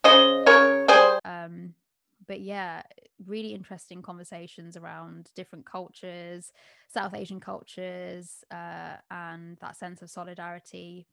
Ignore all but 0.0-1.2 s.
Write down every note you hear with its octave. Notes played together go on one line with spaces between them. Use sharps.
C#3 C5 D#5
C#3 A#4 C#5
G3 G#4 C5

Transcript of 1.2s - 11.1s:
Um but yeah, really interesting conversations around different cultures, South Asian cultures, uh, and that sense of solidarity.